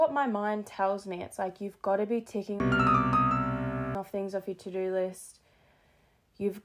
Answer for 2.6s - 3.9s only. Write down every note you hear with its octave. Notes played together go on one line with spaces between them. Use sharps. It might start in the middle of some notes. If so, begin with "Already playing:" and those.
Already playing: C2 B2 G3 C#6
F6
E6
D#6
D6
D#6
E6